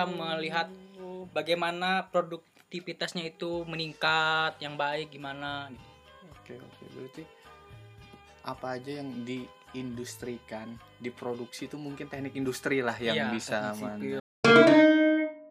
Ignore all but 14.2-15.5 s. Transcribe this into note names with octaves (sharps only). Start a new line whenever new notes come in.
A#3
E4
D#4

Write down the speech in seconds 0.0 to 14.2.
melihat bagaimana produktivitasnya itu meningkat yang baik gimana gitu. oke oke. Berarti apa aja yang diindustrikan diproduksi itu mungkin teknik industri lah yang Iya, bisa Teknik sipil,